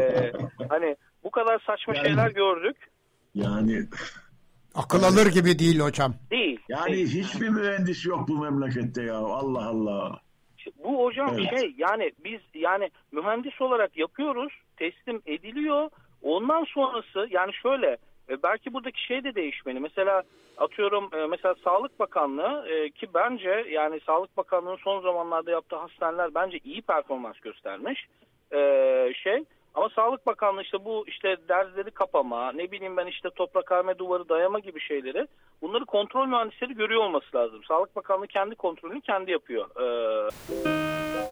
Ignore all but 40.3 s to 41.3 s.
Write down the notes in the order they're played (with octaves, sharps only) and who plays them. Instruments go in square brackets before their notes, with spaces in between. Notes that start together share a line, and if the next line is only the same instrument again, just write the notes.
[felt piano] E4 G4 C5
[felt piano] D#3 [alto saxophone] D#4
[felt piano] C5 F#5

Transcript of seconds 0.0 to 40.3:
hani bu kadar saçma yani, şeyler gördük. Yani Akıl alır gibi değil hocam. Değil. yani değil. hiçbir mühendis yok bu memlekette ya. Allah Allah. Bu hocam Evet. şey yani biz yani mühendis olarak yapıyoruz, teslim ediliyor. Ondan sonrası yani şöyle e, belki buradaki şey de değişmeli. Mesela atıyorum e, mesela Sağlık Bakanlığı e, ki bence yani Sağlık Bakanlığı'nın son zamanlarda yaptığı hastaneler bence iyi performans göstermiş. Şey ama Sağlık Bakanlığı işte bu işte derzleri kapama, ne bileyim ben işte toprak harme duvarı dayama gibi şeyleri bunları kontrol mühendisleri görüyor olması lazım. Sağlık Bakanlığı kendi kontrolünü kendi yapıyor.